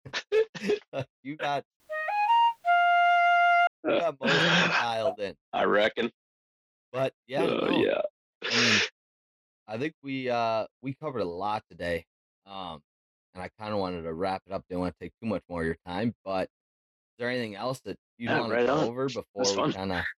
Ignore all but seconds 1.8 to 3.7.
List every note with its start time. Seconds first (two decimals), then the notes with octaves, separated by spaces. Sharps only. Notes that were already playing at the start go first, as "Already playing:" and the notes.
1.90 D#5
2.08 G#5
2.27 A#5
2.65 F5